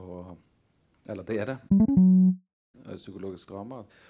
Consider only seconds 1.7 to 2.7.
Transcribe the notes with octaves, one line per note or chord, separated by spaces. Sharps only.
G3
A3
C#4
F#3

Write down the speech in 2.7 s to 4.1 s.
Et psykologisk drama.